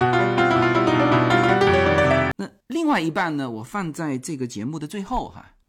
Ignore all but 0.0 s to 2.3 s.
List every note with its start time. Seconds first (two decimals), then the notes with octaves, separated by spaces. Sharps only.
0.01 B2 F#4
0.13 F4
0.19 G3
0.37 C4 F4
0.50 E4
0.56 B2
0.62 F4
0.74 G3 E4
0.87 D#4
0.93 B2
1.00 D4
1.12 B2 E4
1.30 G3 F4
1.43 F4
1.48 G3 F#4
1.61 G4
1.67 F2
1.74 C#5
1.86 D#3 D5
1.98 D5
2.04 C3
2.11 E5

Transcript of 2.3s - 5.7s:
那另外一半呢？我放在这个节目的最后哈。